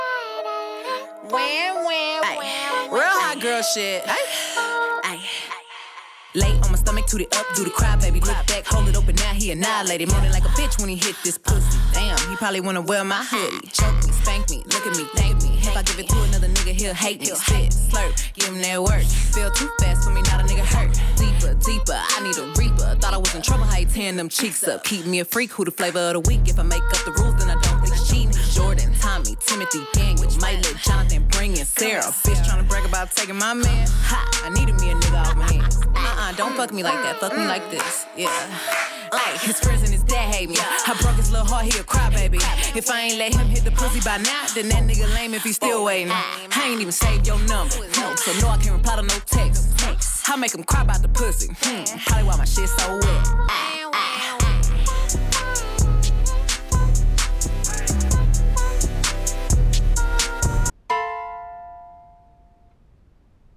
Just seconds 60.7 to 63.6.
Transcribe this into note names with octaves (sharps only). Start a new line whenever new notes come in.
A4 F5 B5 C6